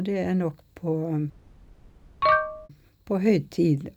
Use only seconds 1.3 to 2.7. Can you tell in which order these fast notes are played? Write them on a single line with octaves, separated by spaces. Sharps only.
C#6 D#5 D6 G6